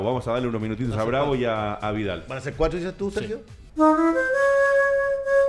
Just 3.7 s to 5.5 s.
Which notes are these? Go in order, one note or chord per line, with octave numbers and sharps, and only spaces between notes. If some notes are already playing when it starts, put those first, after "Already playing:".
D#4
E4
C5
C#5
C#5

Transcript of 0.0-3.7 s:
Vamos a darle unos minutitos a Bravo y a, a Vidal. ¿Van a ser cuatro, dices tú, Sergio?